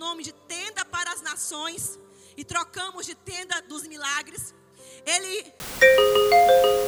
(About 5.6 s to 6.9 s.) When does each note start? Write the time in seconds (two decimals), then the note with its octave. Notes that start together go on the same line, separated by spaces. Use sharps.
5.81 C5 A#6 D7
5.98 G#4
6.15 G#4
6.32 F5
6.49 C5
6.64 G#4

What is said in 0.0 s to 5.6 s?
nome de tenda para as nações e trocamos de tenda dos milagres, ele